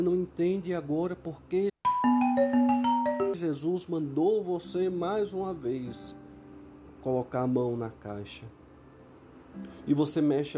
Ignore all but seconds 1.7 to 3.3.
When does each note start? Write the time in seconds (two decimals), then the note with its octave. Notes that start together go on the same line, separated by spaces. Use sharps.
1.85 B5
2.04 B3
2.21 G5
2.37 C#5
2.53 B3
2.69 G#5
2.84 A#5
3.06 D5
3.20 G4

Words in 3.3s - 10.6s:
Jesus mandou você mais uma vez colocar a mão na caixa. E você mexe